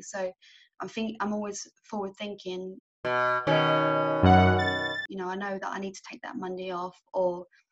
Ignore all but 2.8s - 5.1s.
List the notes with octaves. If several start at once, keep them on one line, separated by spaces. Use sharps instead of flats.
B2
B2 D#3 C#4
F#2 F#5
A6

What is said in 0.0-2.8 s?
So I'm think I'm always forward thinking.